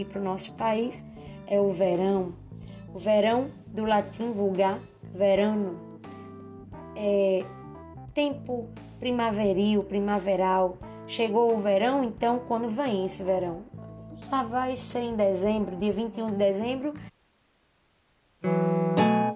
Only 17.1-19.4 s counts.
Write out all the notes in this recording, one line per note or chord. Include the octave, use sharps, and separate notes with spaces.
E3 F#3
B2 A3 G#5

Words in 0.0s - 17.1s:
para o nosso país, é o verão. O verão, do latim vulgar, verano, é tempo primaveril, primaveral. Chegou o verão, então quando vem esse verão? Lá vai ser em dezembro, dia 21 de dezembro